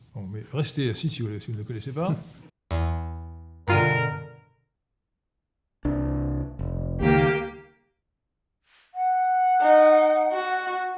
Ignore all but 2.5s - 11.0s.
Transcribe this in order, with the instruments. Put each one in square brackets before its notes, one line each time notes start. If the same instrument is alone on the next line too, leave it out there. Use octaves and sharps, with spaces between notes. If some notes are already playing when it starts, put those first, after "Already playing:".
[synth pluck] E2
[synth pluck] G2 F4 D#7 [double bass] B2 D3 [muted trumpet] A#4
[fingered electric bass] C2 D4
F1
[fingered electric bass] C#2 D#3 [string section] A#3 G4
[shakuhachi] F#5
[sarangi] D#4
F#4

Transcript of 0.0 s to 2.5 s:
mais restez assis si vous, ne le connaissez pas,